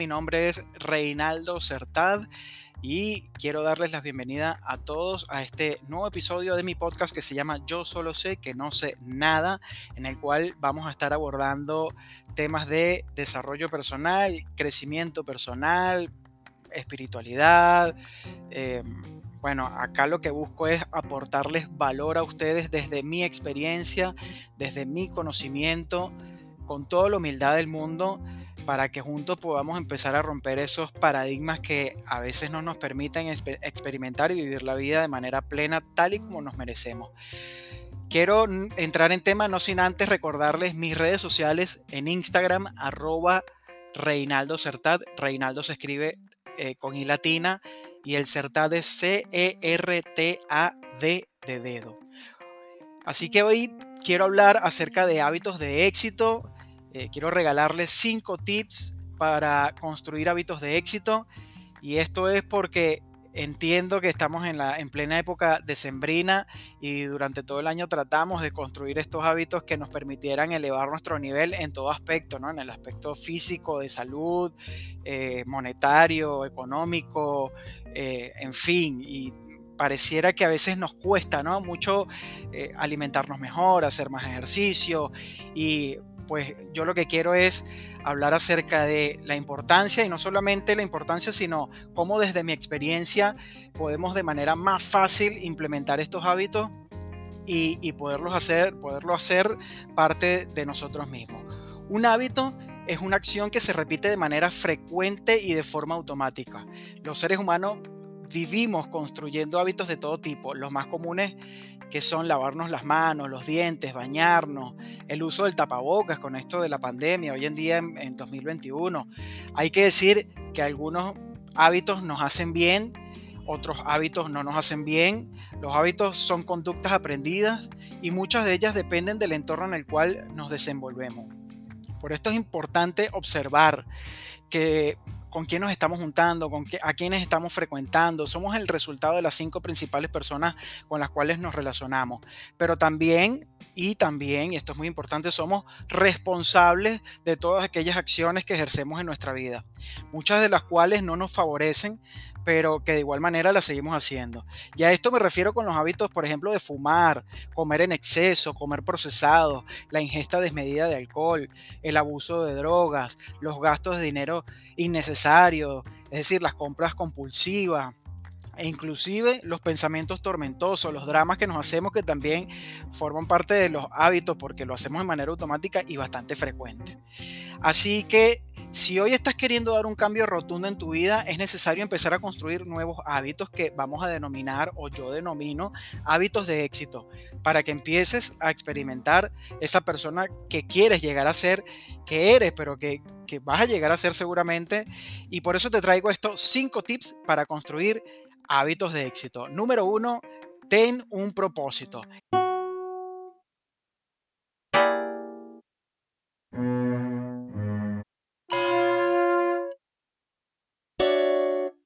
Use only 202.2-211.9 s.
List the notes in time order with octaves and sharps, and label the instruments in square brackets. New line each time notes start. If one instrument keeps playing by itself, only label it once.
[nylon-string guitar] F#4
[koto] A#3 E4 G4 G#4 D5 F#5
[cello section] B2
G#2
[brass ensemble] F4 [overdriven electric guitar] C#5 B5
[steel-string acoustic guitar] D4 F#4 C#5 D5 E5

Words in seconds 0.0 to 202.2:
Mi nombre es Reinaldo Certad y quiero darles la bienvenida a todos a este nuevo episodio de mi podcast que se llama Yo solo sé que no sé nada, en el cual vamos a estar abordando temas de desarrollo personal, crecimiento personal, espiritualidad. Em, bueno, acá lo que busco es aportarles valor a ustedes desde mi experiencia, desde mi conocimiento con toda la humildad del mundo para que juntos podamos empezar a romper esos paradigmas que a veces no nos permiten experimentar y vivir la vida de manera plena tal y como nos merecemos. Quiero entrar en tema no sin antes recordarles mis redes sociales en Instagram arroba Reinaldo Certad. Reinaldo se escribe eh, con I latina y el Certad es C-E-R-T-A-D de dedo. Así que hoy quiero hablar acerca de hábitos de éxito, eh, quiero regalarles cinco tips para construir hábitos de éxito. Y esto es porque entiendo que estamos en, la, en plena época decembrina y durante todo el año tratamos de construir estos hábitos que nos permitieran elevar nuestro nivel en todo aspecto, ¿no? en el aspecto físico, de salud, eh, monetario, económico, eh, en fin. Y pareciera que a veces nos cuesta ¿no? mucho alimentarnos mejor, hacer más ejercicio y pues yo lo que quiero es hablar acerca de la importancia y no solamente la importancia, sino cómo desde mi experiencia podemos de manera más fácil implementar estos hábitos y, poderlos hacer, poderlo hacer parte de nosotros mismos. Un hábito es una acción que se repite de manera frecuente y de forma automática. Los seres humanos vivimos construyendo hábitos de todo tipo. Los más comunes que son lavarnos las manos, los dientes, bañarnos, el uso del tapabocas con esto de la pandemia hoy en día en, 2021. Hay que decir que algunos hábitos nos hacen bien, otros hábitos no nos hacen bien. Los hábitos son conductas aprendidas y muchas de ellas dependen del entorno en el cual nos desenvolvemos. Por esto es importante observar que con quién nos estamos juntando, con a quiénes estamos frecuentando. Somos el resultado de las cinco principales personas con las cuales nos relacionamos. Pero también, y también, y esto es muy importante, somos responsables de todas aquellas acciones que ejercemos en nuestra vida, muchas de las cuales no nos favorecen, pero que de igual manera la seguimos haciendo. Y a esto me refiero con los hábitos, por ejemplo, de fumar, comer en exceso, comer procesado, la ingesta desmedida de alcohol, el abuso de drogas, los gastos de dinero innecesarios, es decir, las compras compulsivas, e inclusive los pensamientos tormentosos, los dramas que nos hacemos que también forman parte de los hábitos porque lo hacemos de manera automática y bastante frecuente. Así que si hoy estás queriendo dar un cambio rotundo en tu vida, es necesario empezar a construir nuevos hábitos que vamos a denominar, o yo denomino, hábitos de éxito, para que empieces a experimentar esa persona que quieres llegar a ser, que eres, pero que, que vas a llegar a ser seguramente. Y por eso te traigo estos cinco tips para construir hábitos de éxito. Número uno, ten un propósito.